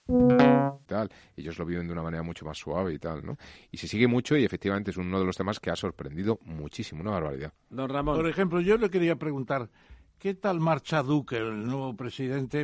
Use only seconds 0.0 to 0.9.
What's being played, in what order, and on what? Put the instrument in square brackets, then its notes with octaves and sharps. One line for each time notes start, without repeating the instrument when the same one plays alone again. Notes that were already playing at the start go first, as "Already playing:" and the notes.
[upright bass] D#3 [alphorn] B3
[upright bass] C#3
B2
C#3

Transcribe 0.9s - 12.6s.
tal, ellos lo viven de una manera mucho más suave y tal, ¿no? Y se sigue mucho y efectivamente es uno de los temas que ha sorprendido muchísimo, una barbaridad. Don Ramón. Por ejemplo, yo le quería preguntar, ¿qué tal marcha Duque, el nuevo presidente,